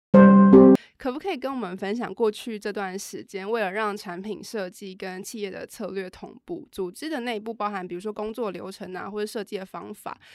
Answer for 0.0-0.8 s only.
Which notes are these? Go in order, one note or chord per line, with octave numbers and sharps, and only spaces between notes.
G3 C5
C4 G4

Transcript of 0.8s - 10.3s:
可不可以跟我们分享过去这段时间，为了让产品设计跟企业的策略同步，组织的内部包含比如说工作流程啊，或者设计的方法，